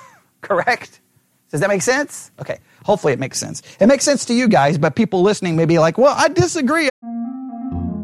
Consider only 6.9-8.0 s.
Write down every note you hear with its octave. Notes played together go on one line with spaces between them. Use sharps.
A#3
C4
A#3
C4
F2 A#3
G#3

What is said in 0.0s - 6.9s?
Correct? Does that make sense? Okay. Hopefully it makes sense. It makes sense to you guys, but people listening may be like, well, I disagree.